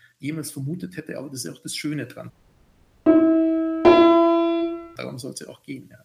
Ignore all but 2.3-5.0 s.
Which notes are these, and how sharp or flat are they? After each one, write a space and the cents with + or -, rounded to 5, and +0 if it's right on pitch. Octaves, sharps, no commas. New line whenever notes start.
E4 -30
E4 +30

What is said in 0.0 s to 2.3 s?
jemals vermutet hätte, aber das ist ja auch das Schöne dran.